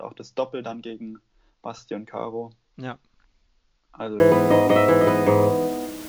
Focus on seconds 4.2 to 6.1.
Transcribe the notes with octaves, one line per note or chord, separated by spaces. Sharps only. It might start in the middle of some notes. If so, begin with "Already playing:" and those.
Already playing: G#2 E3
B3
G#2 D#5
G#2 D#5
E5
E3
D#5
B3
G#2